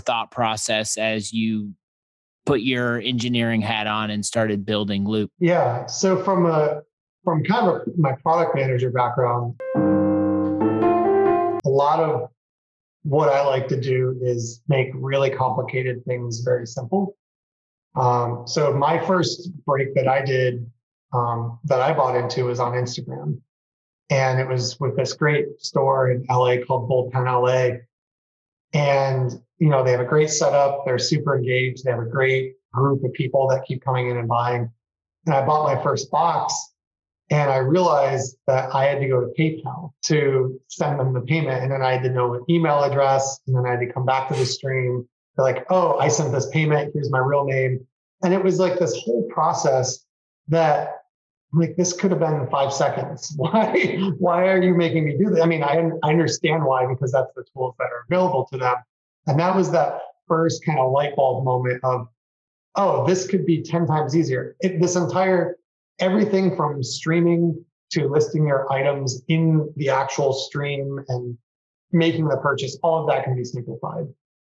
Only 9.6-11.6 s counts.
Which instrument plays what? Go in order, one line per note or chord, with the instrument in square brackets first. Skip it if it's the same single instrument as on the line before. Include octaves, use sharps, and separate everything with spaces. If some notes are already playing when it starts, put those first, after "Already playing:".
Already playing: [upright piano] C5
G2 D#3
A2 A4
F4
G4
F4